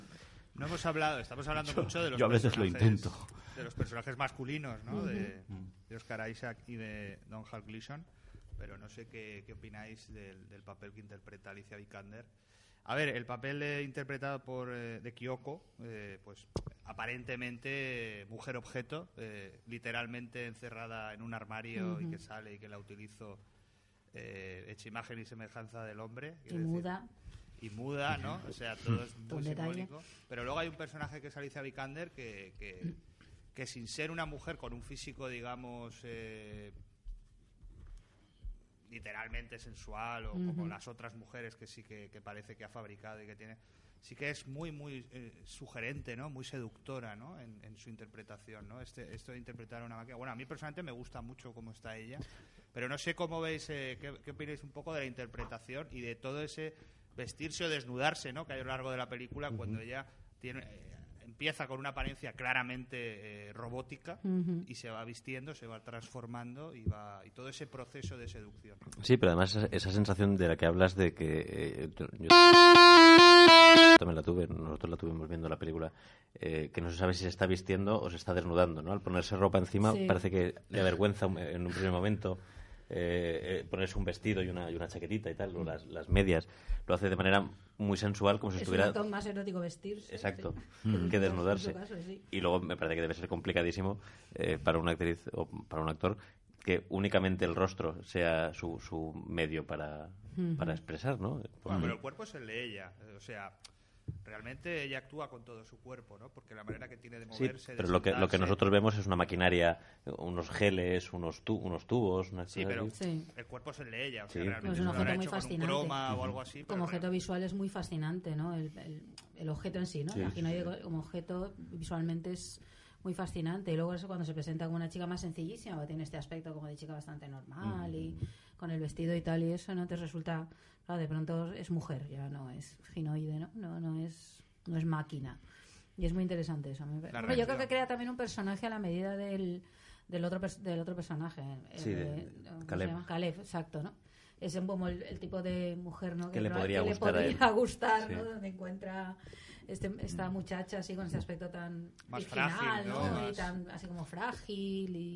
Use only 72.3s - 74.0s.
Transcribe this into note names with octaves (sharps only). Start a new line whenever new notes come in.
F4
F4
F4
E4
F4
E4
E4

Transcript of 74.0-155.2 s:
también la tuve, nosotros la tuvimos viendo la película, eh, que no se sabe si se está vistiendo o se está desnudando, ¿no? Al ponerse ropa encima Sí. parece que le avergüenza en un primer momento eh, eh, ponerse un vestido y una, y una chaquetita y tal, o las, las medias. Lo hace de manera muy sensual, como si Es un estuviera... acto más erótico vestirse. Exacto, sí. que desnudarse. Caso, sí. Y luego me parece que debe ser complicadísimo eh, para una actriz o para un actor que únicamente el rostro sea su, su medio para, para expresar, ¿no? Bueno, pero el cuerpo es el de ella. O sea, realmente ella actúa con todo su cuerpo, ¿no? Porque la manera que tiene de Sí, moverse. de pero lo que, lo que nosotros vemos es una maquinaria, unos geles, unos, tu- unos tubos, unas Sí, pero así. el cuerpo es el de ella. O sea, Sí. realmente Pues es un se lo habrá objeto muy con un fascinante. croma o algo así. Como bueno. objeto visual es muy fascinante, ¿no? El, el- el objeto en sí, ¿no? Sí, sí, ginoide como objeto visualmente es muy fascinante. Y luego eso cuando se presenta como una chica más sencillísima, tiene este aspecto como de chica bastante normal y con el vestido y tal y eso, ¿no? Te resulta, claro, de pronto es mujer, ya no es ginoide, ¿no? No, no es, no es máquina. Y es muy interesante eso. Hombre, yo creo que crea también un personaje a la medida del, del, otro, del otro personaje. eh, Sí, de- eh, ¿cómo se Caleb. Caleb, exacto, ¿no? Es un- como el, el tipo de mujer ¿no? Que le podría que gustar a le él. podría gustar, Sí. ¿no? Donde encuentra este, esta muchacha así con ese aspecto tan Más virginal, frágil, ¿no? ¿no? Y tan así como frágil y...